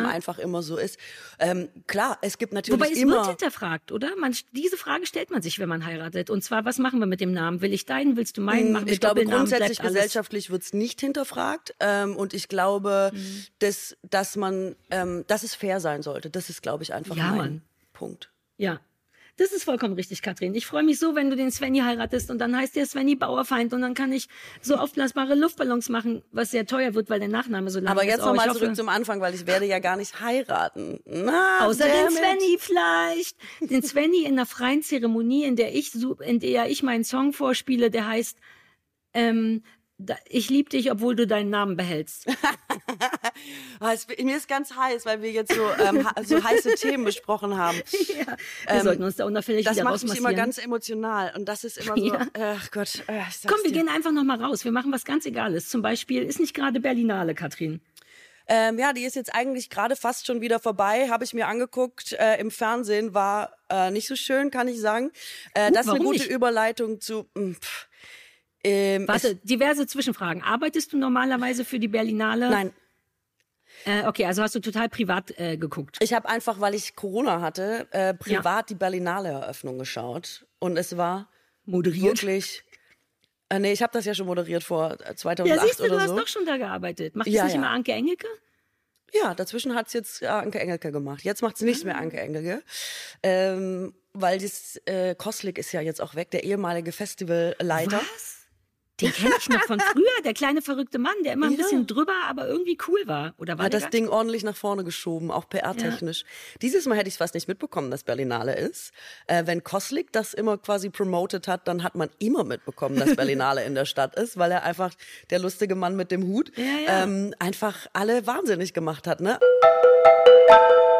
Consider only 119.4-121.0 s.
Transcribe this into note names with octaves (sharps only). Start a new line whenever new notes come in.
B4
E5 G5 E6
B4
E5 G5 E6
B4
E5 A5 E6 G6
B4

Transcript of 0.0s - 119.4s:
eben einfach immer so ist. Ähm, klar, es gibt natürlich Wobei es immer. wird hinterfragt, oder? Man, diese Frage stellt man sich, wenn man heiratet. Und zwar, was machen wir mit dem Namen? Will ich deinen? Willst du meinen? Machen wir Mm, ich glaube, grundsätzlich gesellschaftlich wird's nicht hinterfragt. Ähm, und ich glaube, Mhm. dass, dass man, ähm, dass es fair sein sollte. Das ist, glaube ich, einfach Ja, mein Mann. Punkt. Ja. Das ist vollkommen richtig, Katrin. Ich freue mich so, wenn du den Svenny heiratest und dann heißt der Svenny Bauerfeind und dann kann ich so aufblasbare Luftballons machen, was sehr teuer wird, weil der Nachname so lang Aber ist. jetzt Oh, nochmal hoffe- zurück zum Anfang, weil ich werde ja gar nicht heiraten. Na, Außer den. Svenny vielleicht. Den Svenny in einer freien Zeremonie, in der ich, in der ich meinen Song vorspiele, der heißt, ähm, ich lieb dich, obwohl du deinen Namen behältst. Ah, mir ist ganz heiß, weil wir jetzt so, ähm, so heiße Themen besprochen haben. ja, wir sollten uns da unauffällig Das macht mich immer ganz emotional und das ist immer so, Ja. ach Gott. Äh, Komm, wir dir. gehen einfach noch mal raus. Wir machen was ganz Egales. Zum Beispiel ist nicht gerade Berlinale, Katrin. Ähm, ja, die ist jetzt eigentlich gerade fast schon wieder vorbei. Habe ich mir angeguckt äh, im Fernsehen, war äh, nicht so schön, kann ich sagen. Äh, das ist eine gute nicht? Überleitung zu. mh, Pff, ähm, Warte, diverse Zwischenfragen. Arbeitest du normalerweise für die Berlinale? nein, Äh, okay, also hast du total privat äh, geguckt. ich habe einfach, weil ich Corona hatte, äh, privat die Berlinale Eröffnung geschaut und es war Moderiert. wirklich. Äh, nee, ich habe das ja schon moderiert vor äh, 2008 Ja, siehst du, oder du hast so. doch schon da gearbeitet. Macht Ja, das nicht ja. immer Anke Engelke? Ja, dazwischen hat's jetzt äh, Anke Engelke gemacht. Jetzt macht's nicht mehr Anke Engelke. Ähm, weil das äh, Koslik ist ja jetzt auch weg, der ehemalige Festivalleiter. Was? Den kenne ich noch von früher, der kleine verrückte Mann, der immer ein Ja. bisschen drüber, aber irgendwie cool war. Oder war Hat das Ding ordentlich nach vorne geschoben, auch PR-technisch. Dieses Mal hätte ich fast nicht mitbekommen, dass Berlinale ist. Äh, wenn Koslik das immer quasi promoted hat, dann hat man immer mitbekommen, dass Berlinale in der Stadt ist, weil er einfach der lustige Mann mit dem Hut Ja, ja. Ähm, einfach alle wahnsinnig gemacht hat, ne?